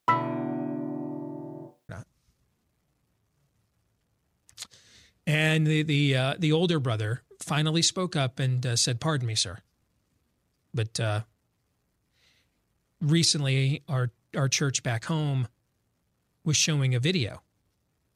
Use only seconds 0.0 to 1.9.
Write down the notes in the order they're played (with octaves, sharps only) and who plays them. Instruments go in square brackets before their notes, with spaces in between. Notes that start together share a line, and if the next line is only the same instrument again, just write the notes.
[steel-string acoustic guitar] E2 B2 D3 [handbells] B5 E6 B6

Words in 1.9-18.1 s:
not. And the the uh, the older brother finally spoke up and uh, said, "Pardon me, sir, but uh, recently our our church back home was showing a video